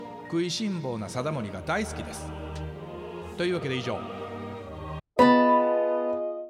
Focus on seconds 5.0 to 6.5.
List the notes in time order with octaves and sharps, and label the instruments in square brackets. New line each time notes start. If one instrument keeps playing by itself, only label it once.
[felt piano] B3 [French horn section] F4 G#4 D#5 [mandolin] A5 B5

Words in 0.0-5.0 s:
食いしん坊な貞森が大好きです。というわけで以上。